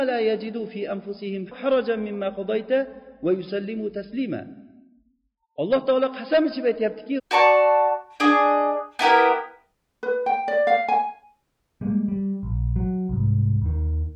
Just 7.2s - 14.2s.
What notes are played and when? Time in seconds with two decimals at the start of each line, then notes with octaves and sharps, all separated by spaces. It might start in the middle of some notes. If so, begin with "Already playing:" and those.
7.31 F#4 D5 A5 C#6
8.20 D4 G#4 D#5
8.99 B3 E4 G4 A#4
10.03 B4
10.26 G5
10.48 D5
10.67 F5
10.88 G#5
11.81 G3 G#3 A#3
12.08 G3
12.43 A#1
12.76 F#3
13.09 C2 G#2
13.61 D#2 D#3